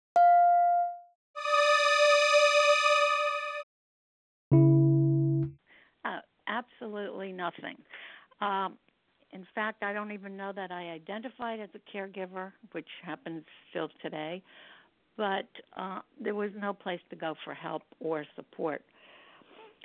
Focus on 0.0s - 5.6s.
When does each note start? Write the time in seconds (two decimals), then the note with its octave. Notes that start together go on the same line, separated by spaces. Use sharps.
0.16 F5
1.34 D5 D#6
4.52 C#3 E4